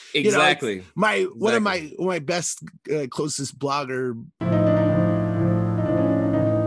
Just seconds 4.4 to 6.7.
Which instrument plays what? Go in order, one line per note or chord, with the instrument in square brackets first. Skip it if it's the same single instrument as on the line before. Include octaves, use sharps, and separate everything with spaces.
[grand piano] A2 F3 E4
D#4
D4
D#4
A2 F3
A2 F3
D#4
A2 F3 D4
C#4
D4
D#4
A2 E3 D#4